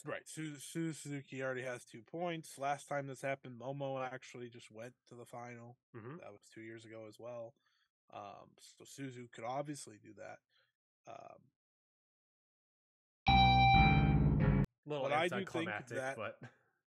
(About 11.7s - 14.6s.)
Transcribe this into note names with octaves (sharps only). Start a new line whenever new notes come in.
B1 G5
G#1 C#2 D3
G1 C#3 F3